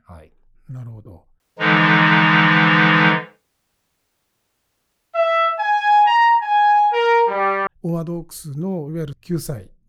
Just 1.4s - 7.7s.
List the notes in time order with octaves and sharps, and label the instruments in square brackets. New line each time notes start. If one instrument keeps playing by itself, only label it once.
[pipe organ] D3 E3 F3 G#3 D#4
[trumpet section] E5
G#5
A#5
G#5
A#4
G3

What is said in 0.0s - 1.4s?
はい。なるほど。